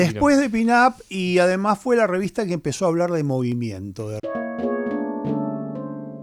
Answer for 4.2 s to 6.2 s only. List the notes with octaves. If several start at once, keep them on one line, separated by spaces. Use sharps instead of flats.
E4 C#5 D#5
A#3
A#3 B3 F4 G#4 C#5
A3 D4
D3 G3 A3 C#4 A4
C5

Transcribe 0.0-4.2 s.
Después de Pinup y además fue la revista que empezó a hablar de movimiento de